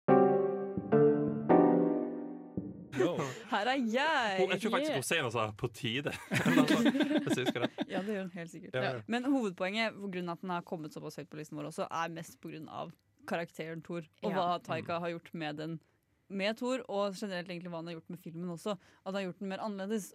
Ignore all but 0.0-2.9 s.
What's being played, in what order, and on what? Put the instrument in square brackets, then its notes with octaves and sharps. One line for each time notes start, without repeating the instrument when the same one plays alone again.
[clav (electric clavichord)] G3 C4 F#4 G4 C#5
D3 A3 E5 F5
F3 B3 D4 D#4 F#4 G4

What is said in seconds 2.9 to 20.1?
Her er jeg! Hun, jeg tror faktisk hun sier noe sånt 'på tide'. Hvis jeg husker rett. Ja, det gjør hun helt sikkert. Ja. Men hovedpoenget, av at den har kommet såpass høyt på listen vår også, er mest av karakteren Thor. Og Ja. hva Taika har gjort med den med Thor, og generelt egentlig hva han har gjort med filmen også. At han har gjort den mer annerledes.